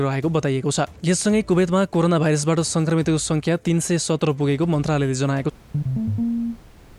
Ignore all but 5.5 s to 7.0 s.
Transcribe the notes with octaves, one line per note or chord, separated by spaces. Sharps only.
D3
C3
A3
G#2
A#3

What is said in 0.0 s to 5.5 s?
रहेको बताइएको छ। यससँगै कुवेतमा कोरोना भाइरसबाट सङ्क्रमितको सङ्ख्या तिन सय सत्र पुगेको मन्त्रालयले जनाएको